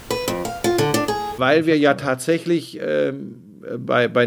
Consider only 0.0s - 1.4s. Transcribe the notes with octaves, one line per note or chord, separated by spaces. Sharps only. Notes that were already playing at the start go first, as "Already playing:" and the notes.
B4
F2
F5
F4
D3
D4
G#4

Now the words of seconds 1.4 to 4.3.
weil wir ja tatsächlich ähm, bei, bei